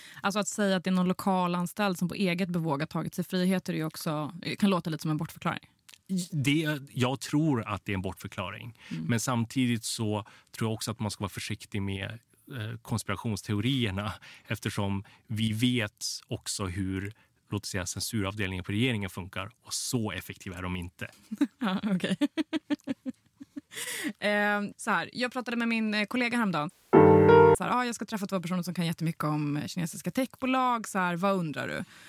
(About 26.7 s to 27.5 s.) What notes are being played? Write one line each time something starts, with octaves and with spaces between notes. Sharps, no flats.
G2 D#3 G3 A4
A#4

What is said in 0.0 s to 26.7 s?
Alltså att säga att det är någon lokalanställd som på eget bevåg har tagit sig friheter är också, kan låta lite som en bortförklaring. Det, jag tror att det är en bortförklaring. Mm. Men samtidigt så tror jag också att man ska vara försiktig med eh, konspirationsteorierna eftersom vi vet också hur låt säga censuravdelningen på regeringen funkar och så effektiva är de inte. ja, okay. Eh, så här, jag pratade med min eh, kollega häromdagen.